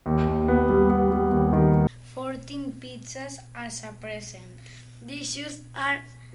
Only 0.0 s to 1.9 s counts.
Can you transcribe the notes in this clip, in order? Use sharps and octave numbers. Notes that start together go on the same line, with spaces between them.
D#2
D#2
B3
G3
B3
G3
D#2
D#3